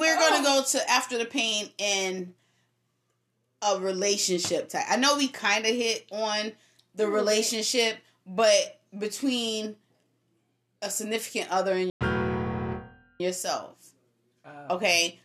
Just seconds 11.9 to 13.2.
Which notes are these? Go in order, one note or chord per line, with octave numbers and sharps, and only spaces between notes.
E1 A2 F#3 B4 F6 G6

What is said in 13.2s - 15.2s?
yourself. Okay,